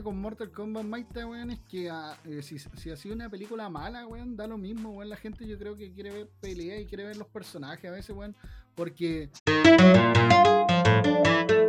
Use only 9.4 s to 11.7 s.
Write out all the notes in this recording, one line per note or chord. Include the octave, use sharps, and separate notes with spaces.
D#3
E4
F#3
A#2
A#2
F4
G#4
F3
A2
D4
E3
A3